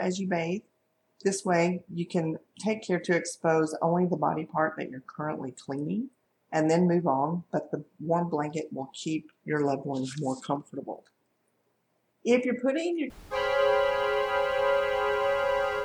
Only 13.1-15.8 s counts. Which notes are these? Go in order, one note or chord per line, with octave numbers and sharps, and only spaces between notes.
G#4 C5 C#5 G5 B5 F6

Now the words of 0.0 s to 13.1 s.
as you bathe. This way, you can take care to expose only the body part that you're currently cleaning and then move on, but the warm blanket will keep your loved ones more comfortable. If you're putting your